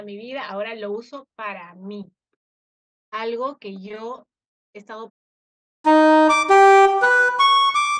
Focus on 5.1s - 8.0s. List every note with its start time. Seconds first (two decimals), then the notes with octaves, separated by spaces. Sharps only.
5.86 D#4
6.29 D6
6.50 G4
7.02 B4
7.39 C#6
7.75 D6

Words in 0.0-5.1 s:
mi vida, ahora lo uso para mí. Algo que yo he estado